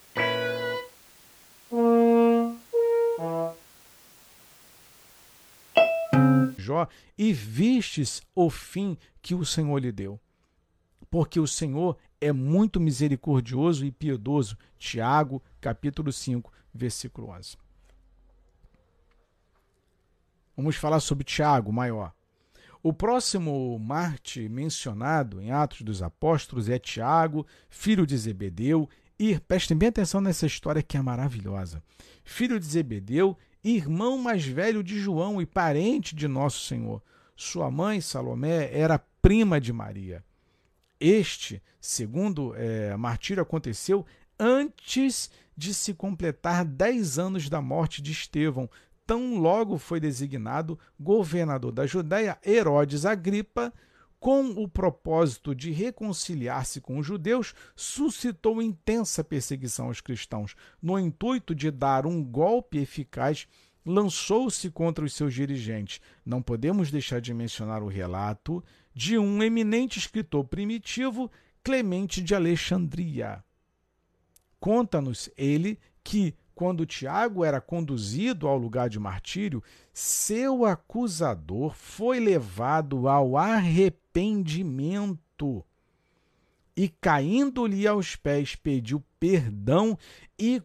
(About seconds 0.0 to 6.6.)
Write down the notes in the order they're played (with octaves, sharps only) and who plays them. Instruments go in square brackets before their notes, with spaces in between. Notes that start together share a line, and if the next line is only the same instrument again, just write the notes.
[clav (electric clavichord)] A#2 C#4 E4 [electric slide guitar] B4
[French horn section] A#3
A#4
E3
[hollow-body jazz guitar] E5
[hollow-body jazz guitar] C#3 [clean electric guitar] C4